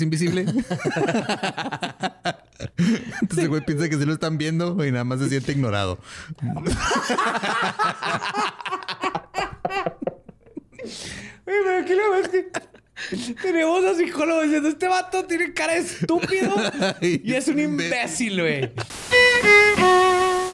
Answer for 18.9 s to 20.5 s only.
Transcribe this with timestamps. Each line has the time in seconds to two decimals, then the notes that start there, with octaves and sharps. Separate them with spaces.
19.11 B4
19.44 G#4
19.78 F#4